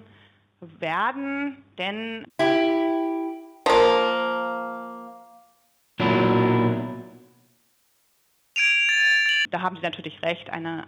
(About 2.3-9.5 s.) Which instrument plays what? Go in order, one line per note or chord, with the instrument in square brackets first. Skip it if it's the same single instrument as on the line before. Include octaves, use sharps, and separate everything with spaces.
[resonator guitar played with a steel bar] E4 G4
[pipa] F3 A#3
[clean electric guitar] B1 A#2 F#3 D4 E4
[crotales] G#6 D7 D#7 F7
A6
A6 F#7